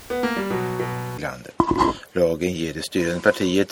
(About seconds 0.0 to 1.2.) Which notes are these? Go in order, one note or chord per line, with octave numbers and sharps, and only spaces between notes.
B3
A#3
G3
B2 F#3
B2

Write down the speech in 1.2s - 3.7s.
landet. Lagen ger det styrande partiet